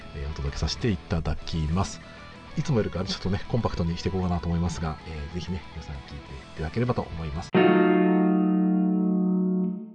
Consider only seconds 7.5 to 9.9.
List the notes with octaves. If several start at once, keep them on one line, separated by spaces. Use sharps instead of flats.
F#3 A3 D#4 F4 F#4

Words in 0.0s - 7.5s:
えーお届けさせていただきます。いつもよりかちょっとね、コンパクトにしていこうかなと思いますが、えーぜひね、皆さん聞いていただければと思います。